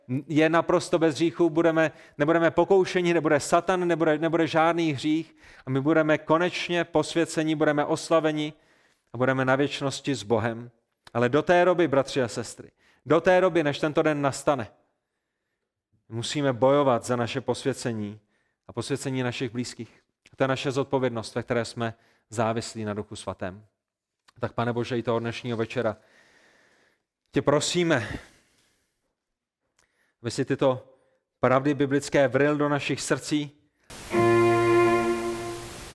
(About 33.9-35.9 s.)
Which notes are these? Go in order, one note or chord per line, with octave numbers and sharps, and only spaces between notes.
A#2 F4